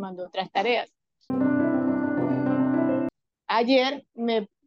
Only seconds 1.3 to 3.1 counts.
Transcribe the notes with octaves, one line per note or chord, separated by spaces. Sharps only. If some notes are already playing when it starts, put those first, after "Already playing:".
Already playing: C3 G3 B3 C4
D4
E4
C4
D4
D4
C3 F3 B3 D4
D4
C4
D4
E4
C5